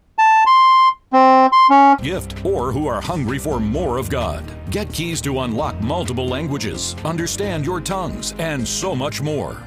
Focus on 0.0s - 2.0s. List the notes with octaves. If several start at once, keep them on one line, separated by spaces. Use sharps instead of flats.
A5
C6
C4
C6
C#4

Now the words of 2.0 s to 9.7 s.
gift or who are hungry for more of God. Get keys to unlock multiple languages, understand your tongues, and so much more.